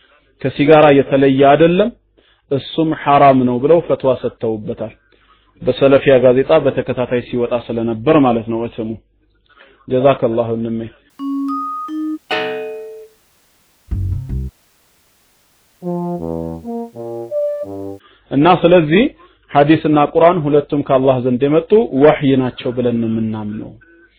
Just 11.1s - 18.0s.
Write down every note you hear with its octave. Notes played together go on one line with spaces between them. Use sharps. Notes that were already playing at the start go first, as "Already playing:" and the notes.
C#4
D#6
D#4
A4 D#5 F#5
F#1 G#2
C3
C2
F3
E2
A#3
A#2
D5
G2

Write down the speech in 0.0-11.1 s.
ከሲጋራ የተለየ አይደለም። እሱም ሐራም ነው ብለው ፈትዋ ሰጥተውበታል። በሰለፊያ ጋዜጣ በተከታታይ ሲወጣ ስለነበር ማለት ነው ወስሙ ጀዛከላሁ እንሜ።